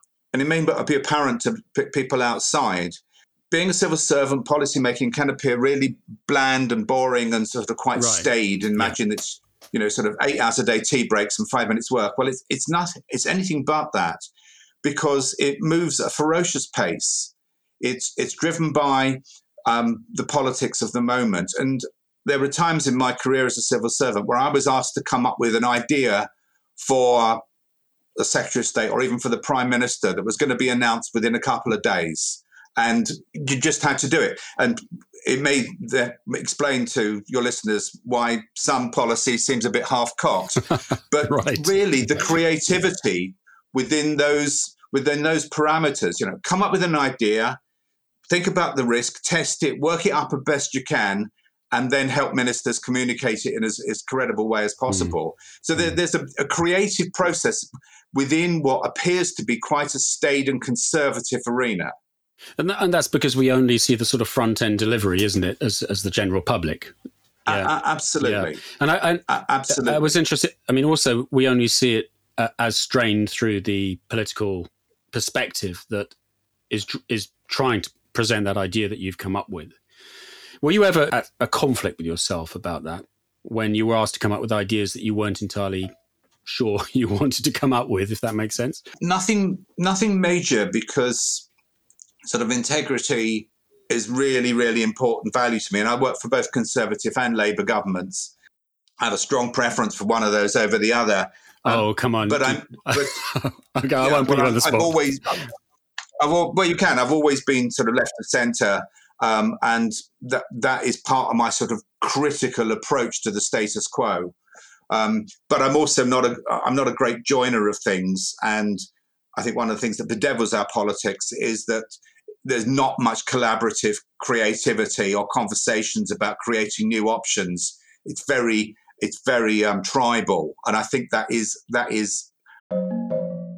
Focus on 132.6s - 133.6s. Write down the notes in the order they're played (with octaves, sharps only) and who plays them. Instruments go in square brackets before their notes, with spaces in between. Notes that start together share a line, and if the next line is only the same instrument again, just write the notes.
[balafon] F#3 C5 D#5
A#3
F3 C5 D#5
F3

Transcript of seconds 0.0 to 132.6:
and it may not be apparent to people outside, being a civil servant, policymaking can appear really bland and boring and sort of quite right. staid. Imagine yeah. it's you know sort of eight hours a day tea breaks and five minutes work. Well, it's it's not. It's anything but that because it moves at a ferocious pace. It's it's driven by um, the politics of the moment, and there were times in my career as a civil servant where I was asked to come up with an idea for the Secretary of State or even for the Prime Minister that was going to be announced within a couple of days and you just had to do it. And it may explain to your listeners why some policy seems a bit half cocked, but right. really the creativity within those within those parameters. You know, come up with an idea, think about the risk, test it, work it up as best you can. And then help ministers communicate it in as, as credible way as possible. Mm. So there, there's a, a creative process within what appears to be quite a staid and conservative arena. And, th- and that's because we only see the sort of front end delivery, isn't it, as, as the general public? Yeah. Uh, absolutely. Yeah. And I, I, absolutely. I was interested. I mean, also, we only see it uh, as strained through the political perspective that is is trying to present that idea that you've come up with. Were you ever at a conflict with yourself about that when you were asked to come up with ideas that you weren't entirely sure you wanted to come up with, if that makes sense? Nothing, nothing major because sort of integrity is really, really important value to me. And I work for both Conservative and Labour governments. I have a strong preference for one of those over the other. Um, oh, come on! But I'm. But, okay, I won't put you on the spot. I've always, I've, well, you can. I've always been sort of left of centre, um, and that that is part of my sort of critical approach to the status quo. Um, but I'm also not a I'm not a great joiner of things, and I think one of the things that bedevils our politics is that there's not much collaborative creativity or conversations about creating new options. It's very it's very um, tribal, and I think that is that is